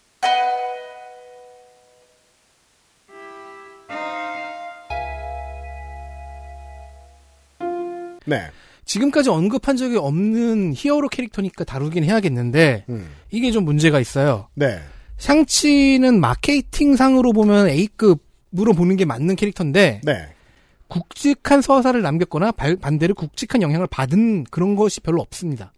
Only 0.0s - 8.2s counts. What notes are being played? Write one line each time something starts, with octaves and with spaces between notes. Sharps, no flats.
B4 D#5 F#5
E4 G4
D#4 C5 F5
C#2 E5 F5 G#5 B6 D#7
F4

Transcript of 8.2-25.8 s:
네. 지금까지 언급한 적이 없는 히어로 캐릭터니까 다루긴 해야겠는데 음. 이게 좀 문제가 있어요. 네. 샹치는 마케팅상으로 보면 A급으로 보는 게 맞는 캐릭터인데 네. 굵직한 서사를 남겼거나 발- 반대로 굵직한 영향을 받은 그런 것이 별로 없습니다.